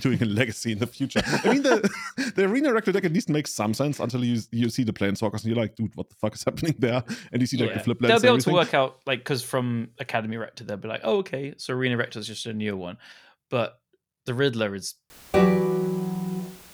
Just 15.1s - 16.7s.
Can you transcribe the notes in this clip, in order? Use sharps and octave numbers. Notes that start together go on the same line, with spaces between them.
E3 F#3 F#4 G4 B4 D5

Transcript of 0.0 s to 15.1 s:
doing in Legacy in the future." I mean, the the arena director deck at least makes some sense until you you see the planeswalkers and you're like, "Dude, what the fuck is happening there?" And you see like Yeah. the flip They'll be able to everything. work out like because from Academy Rector they'll be like, oh okay, so Arena Rector is just a newer one, but the Riddler is